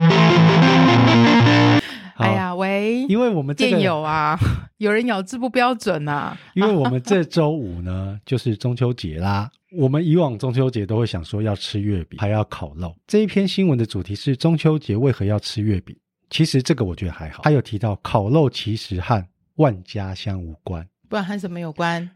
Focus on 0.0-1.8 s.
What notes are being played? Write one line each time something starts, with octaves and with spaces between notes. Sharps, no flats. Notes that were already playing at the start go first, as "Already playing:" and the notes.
Already playing: E3
A3 G4
F4
E3
G4
C4
G4
A#2 F4
E4
A#3
D4
A#2
D4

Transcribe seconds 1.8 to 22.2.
哎呀喂，因为我们这个有啊，有人咬字不标准啊，因为我们这周五呢就是中秋节啦。我们以往中秋节都会想说要吃月饼，还要烤肉。这一篇新闻的主题是中秋节为何要吃月饼？其实这个我觉得还好。他有提到烤肉其实和万家香无关，不然和什么有关？